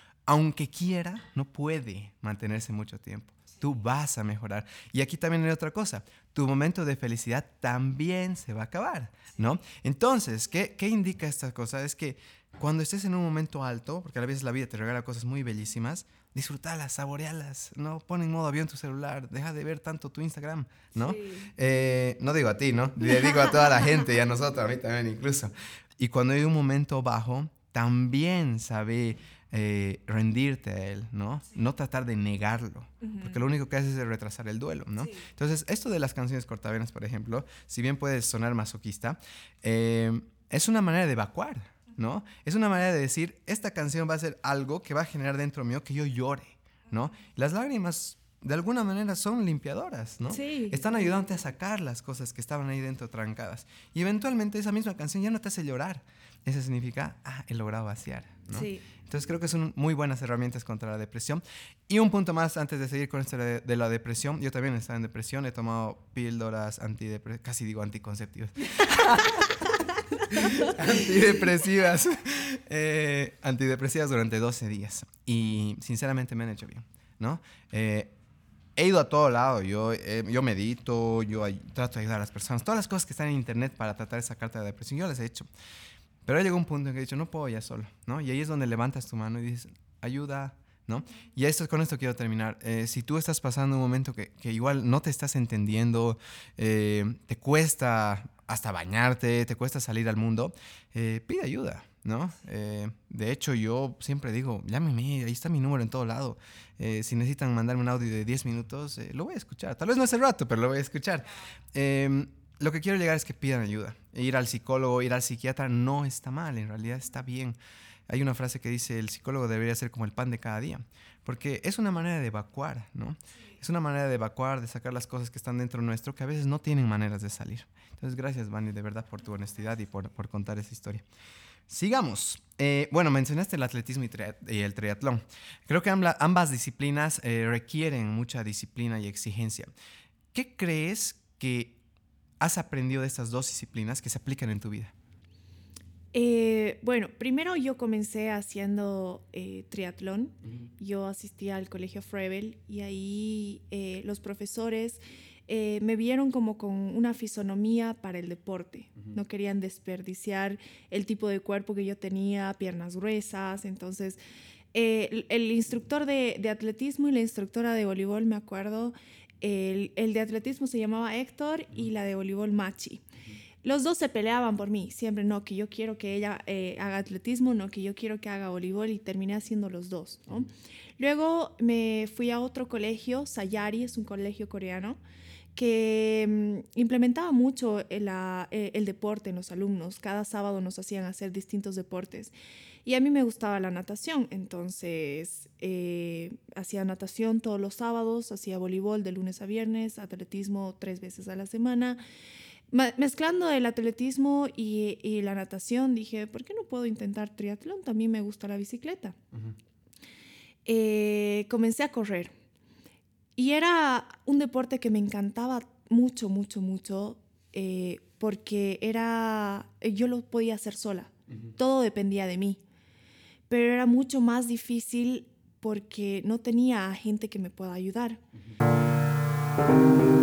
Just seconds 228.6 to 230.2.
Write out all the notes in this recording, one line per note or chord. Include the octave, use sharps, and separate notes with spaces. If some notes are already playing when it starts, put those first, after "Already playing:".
Already playing: A#2 D3
D3
C3 D#3
C3 D#3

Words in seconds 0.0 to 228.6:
aunque quiera, no puede mantenerse mucho tiempo tú vas a mejorar. Y aquí también hay otra cosa, tu momento de felicidad también se va a acabar, ¿no? Entonces, ¿qué, ¿qué, indica esta cosa? Es que cuando estés en un momento alto, porque a veces la vida te regala cosas muy bellísimas, disfrútalas, saborealas, ¿no? Pon en modo avión tu celular, deja de ver tanto tu Instagram, ¿no? Eh, no digo a ti, ¿no? Le digo a toda la gente y a nosotros, a mí también incluso. Y cuando hay un momento bajo, también sabe eh, rendirte a él, ¿no? No tratar de negarlo, porque lo único que hace es retrasar el duelo, ¿no? Entonces, esto de las canciones cortavenas, por ejemplo, si bien puede sonar masoquista, eh, es una manera de evacuar, ¿no? Es una manera de decir, esta canción va a ser algo que va a generar dentro mío que yo llore, ¿no? Las lágrimas de alguna manera son limpiadoras, ¿no? Sí. Están ayudándote a sacar las cosas que estaban ahí dentro trancadas. Y eventualmente esa misma canción ya no te hace llorar. Eso significa, ah, he logrado vaciar, ¿no? Sí. Entonces creo que son muy buenas herramientas contra la depresión. Y un punto más antes de seguir con esto de, la depresión. Yo también he estado en depresión, he tomado píldoras antidepresivas, casi digo anticonceptivas. antidepresivas. Eh, antidepresivas durante 12 días. Y sinceramente me han hecho bien, ¿no? Eh, he ido a todo lado. Yo, eh, yo medito, yo trato de ayudar a las personas. Todas las cosas que están en internet para tratar esa carta de depresión, yo las he hecho. Pero llegó un punto en que he dicho, no puedo ya solo, ¿no? Y ahí es donde levantas tu mano y dices, ayuda ¿no? Y esto, con esto quiero terminar. Eh, si tú estás pasando un momento que, igual no te estás entendiendo, eh, te cuesta hasta bañarte, te cuesta salir al mundo, eh, pide ayuda, ¿no? de hecho, yo siempre digo, llámeme, ahí está mi número en todo lado. si necesitan mandarme un audio de 10 minutos, lo voy a escuchar. Tal vez no hace rato, pero lo voy a escuchar. Em, lo que quiero llegar es que pidan ayuda. Ir al psicólogo, ir al psiquiatra no está mal, en realidad está bien. Hay una frase que dice, el psicólogo debería ser como el pan de cada día, porque es una manera de evacuar, ¿no? Es una manera de evacuar, de sacar las cosas que están dentro nuestro, que a veces no tienen maneras de salir. Entonces, gracias, Vani, de verdad, por tu honestidad y por, contar esa historia. Sigamos. Eh, bueno, mencionaste el atletismo y, el triatlón. Creo que ambas disciplinas eh, requieren mucha disciplina y exigencia. ¿Qué crees que has aprendido de estas dos disciplinas que se aplican en tu vida? Eh, bueno, primero yo comencé haciendo eh, triatlón. Yo asistía al colegio Frebel y ahí eh, los profesores me vieron como con una fisonomía para el deporte. No querían desperdiciar el tipo de cuerpo que yo tenía, piernas gruesas. Entonces, el, instructor de, atletismo y la instructora de voleibol, me acuerdo, el, el de atletismo se llamaba Héctor y la de voleibol Machi los dos se peleaban por mí, siempre, no, que yo quiero que ella eh, haga atletismo, no, que yo quiero que haga voleibol y terminé haciendo los dos. Luego me fui a otro colegio, Sayari, es un colegio coreano, que mm, implementaba mucho el, eh, el, deporte en los alumnos. Cada sábado nos hacían hacer distintos deportes. Y a mí me gustaba la natación, entonces eh, hacía natación todos los sábados, hacía voleibol de lunes a viernes, atletismo tres veces a la semana mezclando el atletismo y, la natación, dije, ¿por qué no puedo intentar triatlón? También me gusta la bicicleta. Eh, comencé a correr. Y era un deporte que me encantaba mucho, mucho, mucho, eh, porque era, yo lo podía hacer sola. Todo dependía de mí. Pero era mucho más difícil porque no tenía gente que me pueda ayudar.